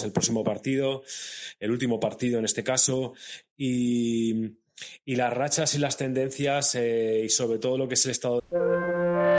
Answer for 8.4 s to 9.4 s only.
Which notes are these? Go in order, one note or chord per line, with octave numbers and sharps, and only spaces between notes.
F3 C5
A#4
C5
F3
D5